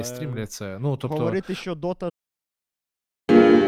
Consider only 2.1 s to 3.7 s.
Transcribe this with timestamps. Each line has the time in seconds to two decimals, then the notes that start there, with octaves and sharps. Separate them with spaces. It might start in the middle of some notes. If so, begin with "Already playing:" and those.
3.29 G2 A#3 F4 G#4